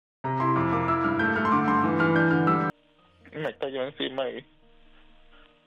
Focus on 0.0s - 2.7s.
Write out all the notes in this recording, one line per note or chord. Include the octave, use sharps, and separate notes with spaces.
C3 A#5
E4 C6
F2 D6
A#3 D6
E4 E6
G2 F6
A3 G6
A3 F6
C6
D3 D6
G2 C6
E3
E3 F6
D4 G6
D3 F6
G3 E6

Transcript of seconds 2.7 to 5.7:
me cayó encima y...